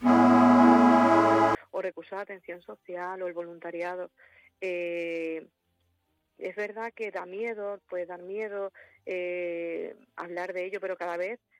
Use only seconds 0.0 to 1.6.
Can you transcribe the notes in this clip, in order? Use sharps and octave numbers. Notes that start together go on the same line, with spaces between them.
A2 G#3 B3 C#4 E4 G#4